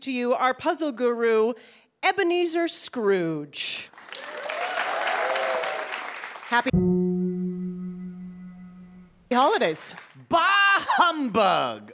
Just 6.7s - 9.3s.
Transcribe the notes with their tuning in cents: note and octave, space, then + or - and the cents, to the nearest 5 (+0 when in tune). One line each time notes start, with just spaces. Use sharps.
F#3 -40